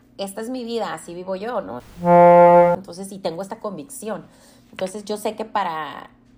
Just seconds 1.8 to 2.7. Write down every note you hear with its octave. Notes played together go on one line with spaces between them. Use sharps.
F3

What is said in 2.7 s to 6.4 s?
Entonces, y tengo esta convicción. Entonces, yo sé que para